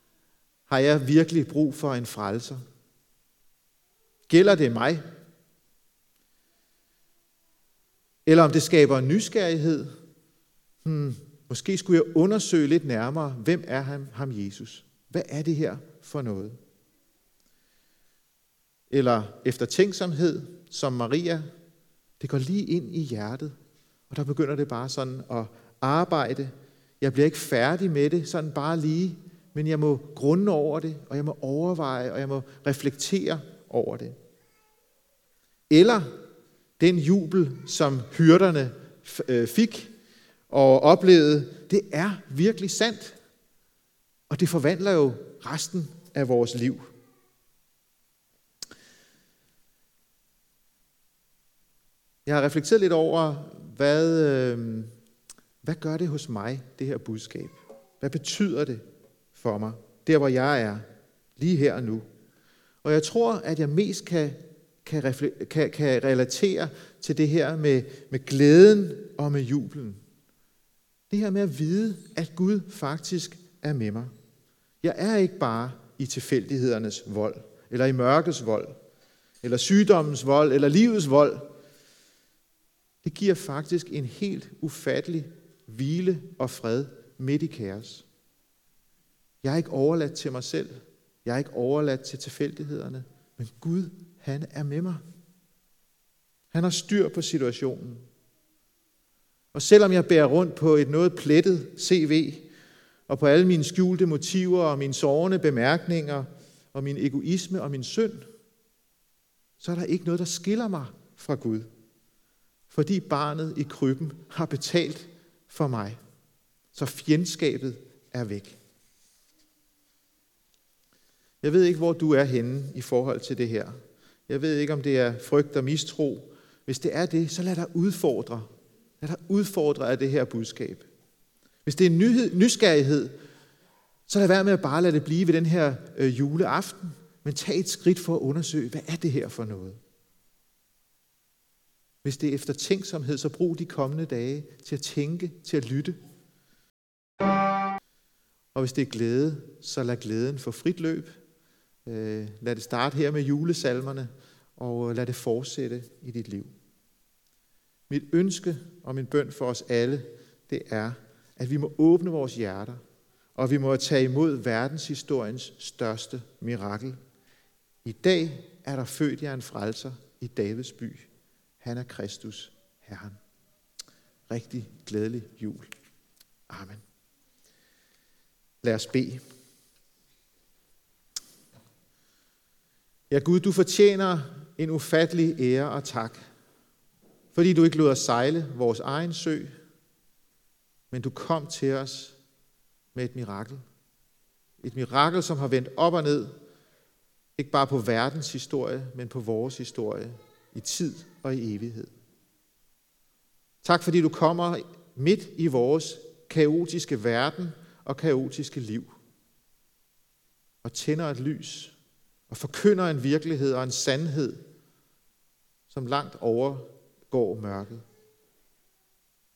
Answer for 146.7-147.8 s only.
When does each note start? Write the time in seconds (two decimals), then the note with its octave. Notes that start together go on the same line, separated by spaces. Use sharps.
147.20 G3 G4